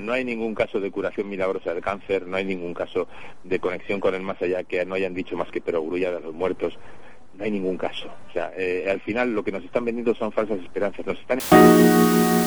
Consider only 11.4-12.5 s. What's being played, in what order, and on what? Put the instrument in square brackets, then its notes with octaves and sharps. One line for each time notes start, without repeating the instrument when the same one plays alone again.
[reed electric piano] F3 A#3 F4 G#4 [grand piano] D#4 F#4